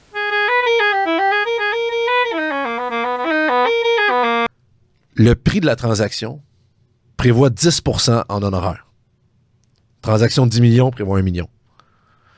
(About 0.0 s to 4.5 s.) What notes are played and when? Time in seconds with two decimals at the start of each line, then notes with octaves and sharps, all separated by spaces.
0.14 G#4
0.31 G#4
0.48 B4
0.62 B4
0.66 A#4
0.80 G#4
0.93 G4
1.06 E4
1.18 G4
1.32 G#4
1.45 A#4
1.59 G#4
1.73 A#4
1.90 A#4
2.08 B4
2.24 A#4
2.32 E4
2.39 D#4
2.51 C#4
2.65 A#3
2.78 B3
2.91 A#3
3.04 B3
3.18 B3
3.25 E4
3.31 D#4
3.49 B3
3.66 A#4
3.84 A#4
3.98 G#4
4.10 B3
4.23 A#3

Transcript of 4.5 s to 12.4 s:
le prix de la transaction prévoit 10% en honoraires. Transaction de 10 millions prévoit 1 million.